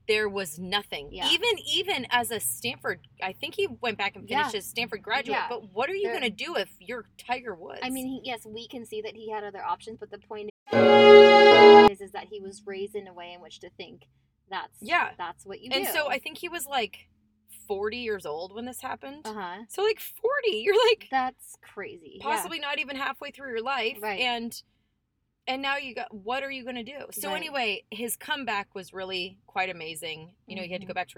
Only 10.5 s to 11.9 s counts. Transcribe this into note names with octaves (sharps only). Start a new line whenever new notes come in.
A#2 F#3 C#4 G#4
A#2 A#3 E4